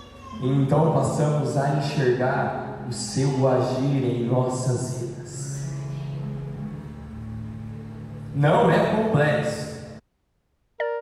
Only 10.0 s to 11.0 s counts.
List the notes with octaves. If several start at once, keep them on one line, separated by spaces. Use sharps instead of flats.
A#4 D5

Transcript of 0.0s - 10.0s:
E então passamos a enxergar o seu agir em nossas vidas. Não é complexo,